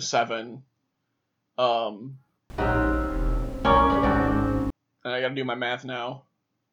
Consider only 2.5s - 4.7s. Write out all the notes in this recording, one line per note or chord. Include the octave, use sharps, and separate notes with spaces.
A#1 C4 C#4 D#4 G4 F#5
E1
C2 C#4 G4 A#4 D5
G4 B4 D5
G#1 G#2 C4 D4 F#4 G4 D5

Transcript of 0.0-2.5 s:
Seven. Um,